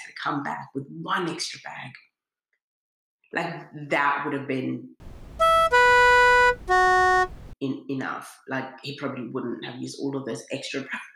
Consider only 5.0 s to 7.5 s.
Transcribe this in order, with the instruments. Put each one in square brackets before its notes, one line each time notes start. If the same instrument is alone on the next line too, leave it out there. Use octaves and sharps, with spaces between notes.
[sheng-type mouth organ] E5
B4
F#4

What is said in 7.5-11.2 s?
in, enough. Like he probably wouldn't have used all of this extra